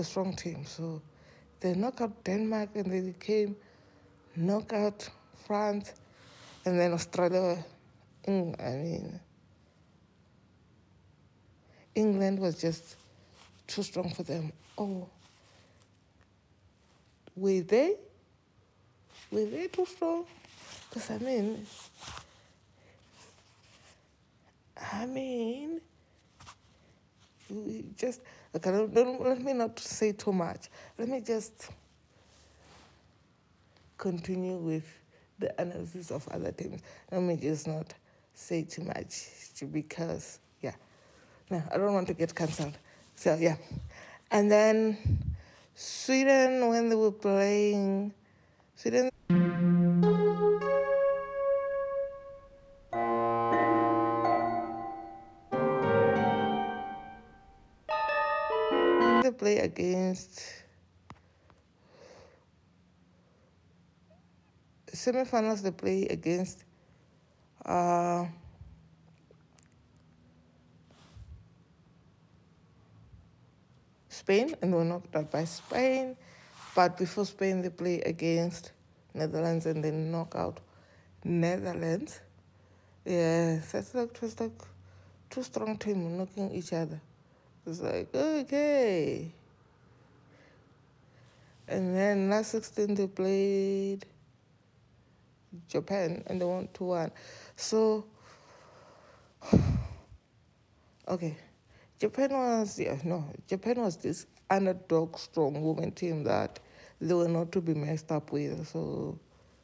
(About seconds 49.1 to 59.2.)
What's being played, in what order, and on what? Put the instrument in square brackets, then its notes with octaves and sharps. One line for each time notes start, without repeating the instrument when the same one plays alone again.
[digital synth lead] F3
G#4
C#5
[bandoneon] A#2 [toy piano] F5
[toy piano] D4 E4 F5
F5 G5
[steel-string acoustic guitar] D3 D#3 C4 [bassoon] G4
[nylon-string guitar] A2 C#5 [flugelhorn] A#4
[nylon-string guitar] A3 A#4 F#5 [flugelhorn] G5
[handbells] D#5 A5 D#6
D5 A5 A6
A4 B5
C#4 F4 B4
A#3 B5 C6 F#6 B6